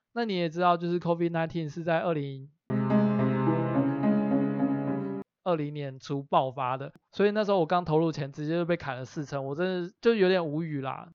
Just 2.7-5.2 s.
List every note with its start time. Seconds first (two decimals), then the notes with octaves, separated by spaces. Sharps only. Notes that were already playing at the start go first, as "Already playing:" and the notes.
Already playing: C3 G#3
2.90 G#3
3.19 C3
3.47 E3
3.75 C#3
4.03 G#3
4.31 C#3
4.59 C#3
4.87 G3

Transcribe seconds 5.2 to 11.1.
二零年初爆发的，所以那时候我刚投入钱，直接就被砍了四成，我真的就有点无语啦。